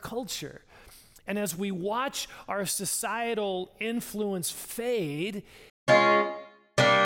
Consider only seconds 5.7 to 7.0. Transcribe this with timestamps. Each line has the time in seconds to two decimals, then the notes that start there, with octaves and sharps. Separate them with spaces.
5.88 G#3 C#4 F4
6.78 G3 A#3 D4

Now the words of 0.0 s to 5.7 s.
culture. And as we watch our societal influence fade,